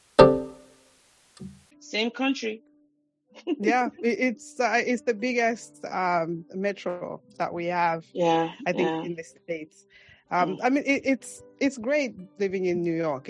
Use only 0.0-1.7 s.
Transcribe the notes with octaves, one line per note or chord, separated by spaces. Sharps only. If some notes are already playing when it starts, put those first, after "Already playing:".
D3 C4 G4